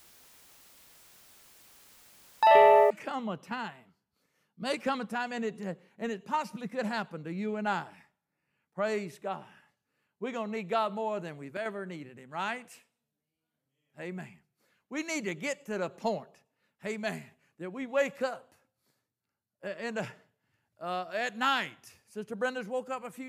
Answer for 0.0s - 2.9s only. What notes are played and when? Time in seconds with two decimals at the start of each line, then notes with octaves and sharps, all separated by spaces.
2.43 A5
2.47 E5
2.51 D5
2.55 G#4